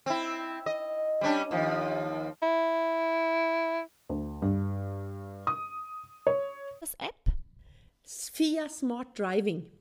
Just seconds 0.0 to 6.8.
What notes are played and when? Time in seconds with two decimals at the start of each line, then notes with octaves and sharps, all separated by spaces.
0.06 C4 E4
0.66 D#5
1.21 G3 C#4 D4
1.51 D#2 F3
2.42 E4
4.09 D2
4.42 G2
5.47 D#6
6.27 C#5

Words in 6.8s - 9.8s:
das App? FIA Smart Driving